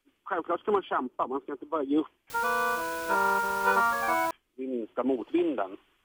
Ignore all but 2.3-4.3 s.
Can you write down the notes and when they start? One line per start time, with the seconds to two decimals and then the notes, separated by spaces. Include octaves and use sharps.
2.34 A#4
2.43 A#3 B4
2.77 E4
3.09 G3 A#4
3.42 G3
3.66 B4
3.75 A#3 A#4
3.92 C#5
4.02 G5
4.07 E4 F#5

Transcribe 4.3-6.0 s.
vid minsta motvinden.